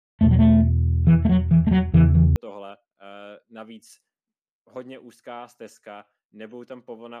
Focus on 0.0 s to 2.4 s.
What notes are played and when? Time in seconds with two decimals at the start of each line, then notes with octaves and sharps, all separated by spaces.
0.21 E2 B2 A3
0.31 F#3
0.39 A3
1.07 E3
1.25 A3
1.29 F#3
1.51 E3
1.67 A3
1.71 F#3
1.93 E2 C#3 E3
2.15 E3